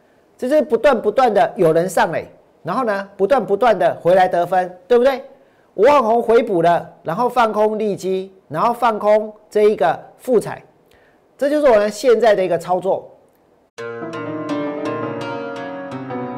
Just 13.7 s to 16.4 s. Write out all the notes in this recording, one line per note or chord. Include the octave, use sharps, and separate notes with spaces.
A#2
E3 E4
A#2 D4
D#3 D#4
D3 G3 D4
D3 D4
D#4
A#2 D3 D4
C#3 C#4
A#3
F#3
C3 F#3 C4
B2 B3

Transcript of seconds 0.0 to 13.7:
这是不断不断的有人上垒，然后呢，不断不断的回来得分，对不对？吴万红回补了，然后放空利基，然后放空这一个富彩，这就是我们现在的一个操作。